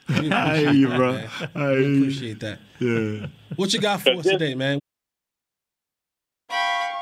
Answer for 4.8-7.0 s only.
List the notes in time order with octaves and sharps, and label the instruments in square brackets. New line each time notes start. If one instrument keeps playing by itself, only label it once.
[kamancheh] F5 C#6 [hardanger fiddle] G5 B5